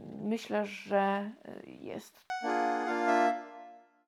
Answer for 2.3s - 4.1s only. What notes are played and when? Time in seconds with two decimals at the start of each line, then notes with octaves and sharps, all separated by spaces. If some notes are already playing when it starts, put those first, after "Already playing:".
Already playing: F#5
2.43 A#3 D4 F4 G#4
2.86 A#3 D4 F4 F5
3.07 E5